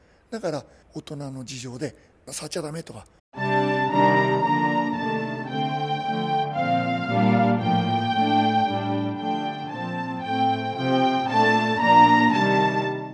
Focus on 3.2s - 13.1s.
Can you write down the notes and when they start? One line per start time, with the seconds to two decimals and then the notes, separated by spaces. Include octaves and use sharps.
3.38 C3 G3 D4 A5
3.91 C3 D#3 G3 D4 A#5
4.43 D3 F3 A#3 D4 A#5
4.97 C3 D#3 A3 D4 A5
5.49 D3 A3 C4 G5
6.02 D3 F3 A3
6.54 A#2 F3 C4 F5
7.07 A#2 G3 A#3 D4
7.60 A2 F3 A#3 G5
8.13 A2 A3 D4
8.65 A2 G3 D4
9.17 D3 F3 A3 D4 G5
9.70 A#2 F3 C4 A5
10.23 A2 A3 C4 G5
10.76 C3 F3 C4 G5
11.28 A#2 A3 D4 A5
11.81 A#2 F3 A#3 D4 A#5
12.34 C3 D#3 G3 A5